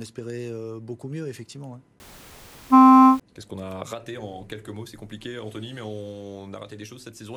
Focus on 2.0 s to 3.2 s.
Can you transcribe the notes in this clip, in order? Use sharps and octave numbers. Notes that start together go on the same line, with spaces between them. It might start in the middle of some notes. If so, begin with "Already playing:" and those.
C4